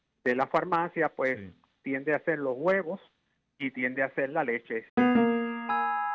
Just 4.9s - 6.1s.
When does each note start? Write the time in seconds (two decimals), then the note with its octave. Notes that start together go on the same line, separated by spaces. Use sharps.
4.97 B3 D#6 G#6 C7 F7
5.15 A#3
5.69 G#5 B5 E6 G#6